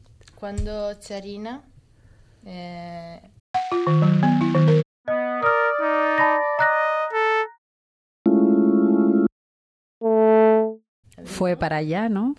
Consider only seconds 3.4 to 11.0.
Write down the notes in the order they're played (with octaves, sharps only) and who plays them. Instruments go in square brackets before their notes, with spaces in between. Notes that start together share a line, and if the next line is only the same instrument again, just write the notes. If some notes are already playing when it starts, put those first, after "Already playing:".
[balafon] F#5
F4
D#3
F#3
B3
E4
D#3
A#4
[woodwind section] B3 [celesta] D#5
[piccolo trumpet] A#4 [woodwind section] D5 [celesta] D#6 F6
[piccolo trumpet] D#4
[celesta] A5 B5 A#6
[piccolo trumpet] D#5 [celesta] A#5 F#6 A#6
[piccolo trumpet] A4
[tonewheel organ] G#3 A3 C#4 E4 F4
[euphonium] A3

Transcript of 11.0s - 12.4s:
Fue para allá, ¿no?